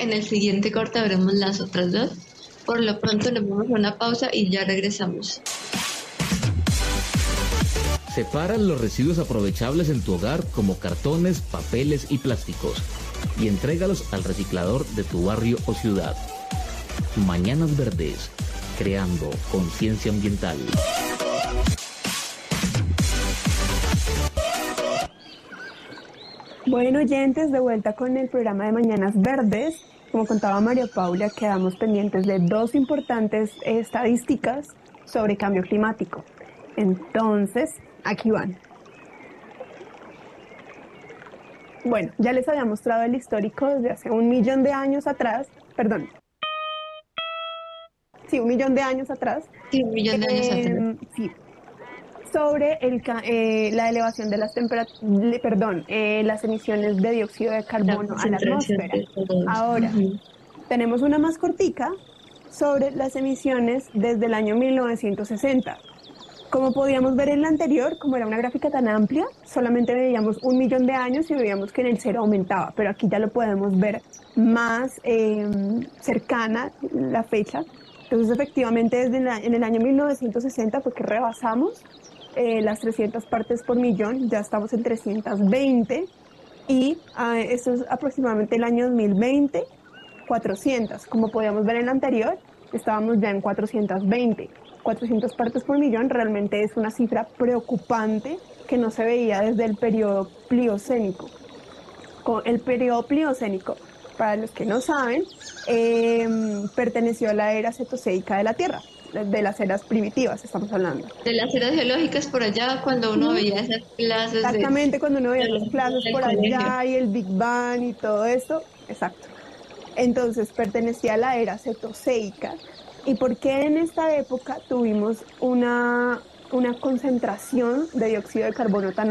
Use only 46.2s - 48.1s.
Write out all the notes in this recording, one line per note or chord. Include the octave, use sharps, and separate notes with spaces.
D#5
E5